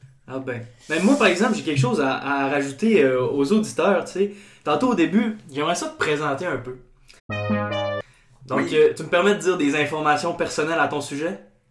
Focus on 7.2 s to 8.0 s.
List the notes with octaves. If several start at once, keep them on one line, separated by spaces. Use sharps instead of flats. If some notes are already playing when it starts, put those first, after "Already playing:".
G#2 D#5
G#3
G#2 D5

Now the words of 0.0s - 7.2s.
Ah ben. Ben moi, par exemple, j'ai quelque chose à, à rajouter euh, aux auditeurs, tu sais. Tantôt au début, j'aimerais ça te présenter un peu.